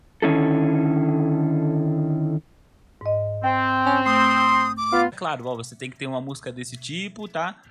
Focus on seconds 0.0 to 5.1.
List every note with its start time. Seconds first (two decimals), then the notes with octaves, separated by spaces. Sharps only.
0.22 D3 D#3 C#4 E4 A4
3.01 G#2 D#5
3.44 C4 G5
3.86 C#4
4.06 A3 C6 D#6
4.77 D6
4.92 B3 F4 F5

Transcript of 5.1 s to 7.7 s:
claro, ó, você tem que ter uma música desse tipo, tá?